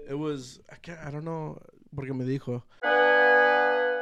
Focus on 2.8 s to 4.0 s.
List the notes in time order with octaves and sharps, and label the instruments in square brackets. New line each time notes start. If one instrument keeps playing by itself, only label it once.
[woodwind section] B3 D4 B4 F5 F#5 G#5